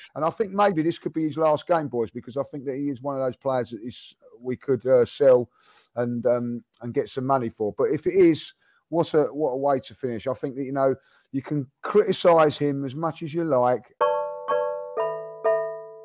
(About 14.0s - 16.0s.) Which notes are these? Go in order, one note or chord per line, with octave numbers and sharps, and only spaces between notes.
B4 D5 A5 C#6
B4 D5 A5 C#6
A4 E5 B5
A4 E5 B5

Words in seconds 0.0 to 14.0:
and I think maybe this could be his last game, boys, because I think that he is one of those players that is we could uh, sell and um, and get some money for. But if it is, what a what a way to finish! I think that you know you can criticise him as much as you like,